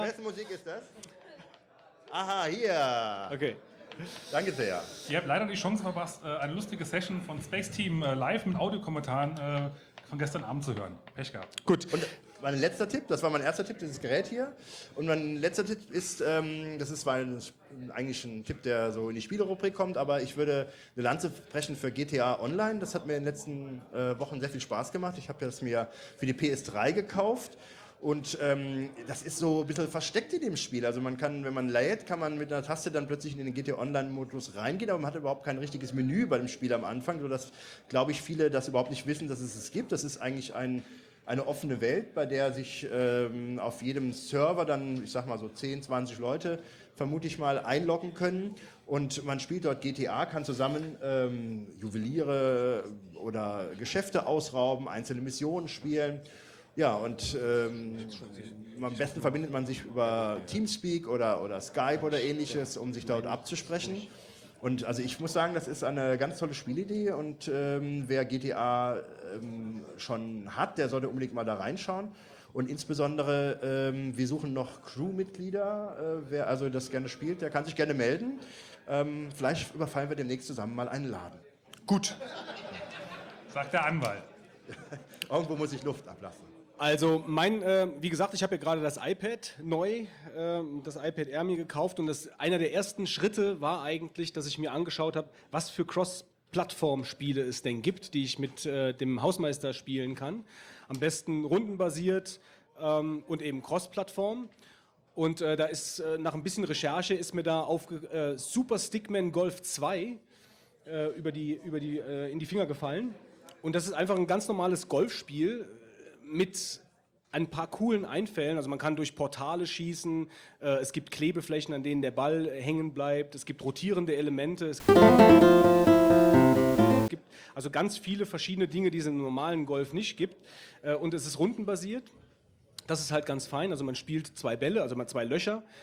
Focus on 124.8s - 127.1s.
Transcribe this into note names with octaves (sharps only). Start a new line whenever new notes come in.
G4
F3 F4
A3
B3
F3 A3
E4
F3 F4
F3
F3 E4
F3
C3
C3
A2 F4
C4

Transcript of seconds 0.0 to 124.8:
Wessen Musik ist das? Aha, hier. Okay. Danke sehr. Ihr habt leider die Chance verpasst, äh, eine lustige Session von Space Team äh, live mit Audiokommentaren äh, von gestern Abend zu hören. Pech gehabt. Gut. Und mein letzter Tipp, das war mein erster Tipp, dieses Gerät hier. Und mein letzter Tipp ist, ähm, das ist zwar ein, eigentlich ein Tipp, der so in die Spielerubrik kommt, aber ich würde eine Lanze brechen für GTA Online. Das hat mir in den letzten äh, Wochen sehr viel Spaß gemacht. Ich habe das mir für die PS3 gekauft. Und ähm, das ist so ein bisschen versteckt in dem Spiel. Also man kann, wenn man lädt, kann man mit einer Taste dann plötzlich in den GTA Online-Modus reingehen, aber man hat überhaupt kein richtiges Menü bei dem Spiel am Anfang, sodass, glaube ich, viele das überhaupt nicht wissen, dass es es gibt. Das ist eigentlich ein, eine offene Welt, bei der sich ähm, auf jedem Server dann, ich sag mal so 10, 20 Leute vermute ich mal einloggen können und man spielt dort GTA, kann zusammen ähm, Juweliere oder Geschäfte ausrauben, einzelne Missionen spielen. Ja, und ähm, am besten verbindet man sich über Teamspeak oder, oder Skype oder ähnliches, um sich dort abzusprechen. Und also ich muss sagen, das ist eine ganz tolle Spielidee und ähm, wer GTA ähm, schon hat, der sollte unbedingt mal da reinschauen. Und insbesondere, ähm, wir suchen noch Crewmitglieder. Äh, wer also das gerne spielt, der kann sich gerne melden. Ähm, vielleicht überfallen wir demnächst zusammen mal einen Laden. Gut. Sagt der Anwalt. Irgendwo muss ich Luft ablassen. Also mein, äh, wie gesagt, ich habe ja gerade das iPad neu, äh, das iPad Air mir gekauft und das einer der ersten Schritte war eigentlich, dass ich mir angeschaut habe, was für Cross-Plattform-Spiele es denn gibt, die ich mit äh, dem Hausmeister spielen kann. Am besten rundenbasiert ähm, und eben Cross-Plattform. Und äh, da ist äh, nach ein bisschen Recherche ist mir da auf äh, Super Stickman Golf 2 äh, über die, über die, äh, in die Finger gefallen. Und das ist einfach ein ganz normales Golfspiel mit ein paar coolen Einfällen. Also man kann durch Portale schießen, äh, es gibt Klebeflächen, an denen der Ball hängen bleibt, es gibt rotierende Elemente, es